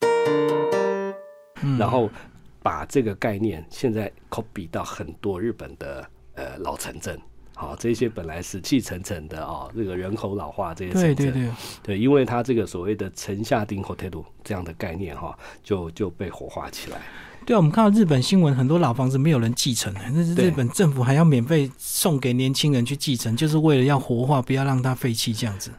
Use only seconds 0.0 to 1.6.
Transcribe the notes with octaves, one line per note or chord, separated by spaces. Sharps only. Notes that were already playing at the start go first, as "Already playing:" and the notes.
F2 A#4
D3
F2
G3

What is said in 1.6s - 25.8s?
然后 把这个概念现在 copy 到很多日本的呃老城镇。好，这些本来死气沉沉的啊，这个人口老化这些对对对 对，因为它这个所谓的城下町 hotel 这样的概念哈，就就被活化起来。对啊，我们看到日本新闻，很多老房子没有人继承，那是日本政府还要免费送给年轻人去继承，就是为了要活化，不要让它废弃这样子。